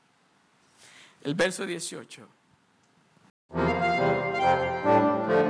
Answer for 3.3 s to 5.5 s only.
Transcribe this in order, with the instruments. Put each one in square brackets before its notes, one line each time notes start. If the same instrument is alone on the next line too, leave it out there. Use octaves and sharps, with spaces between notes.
[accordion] E2 C3 F3 A#3
F5
F5
E2 C3 G3
F5
F2 C3 F3 G5
A2 G3 D4
D3 F3 A3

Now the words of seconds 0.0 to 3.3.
El verso 18.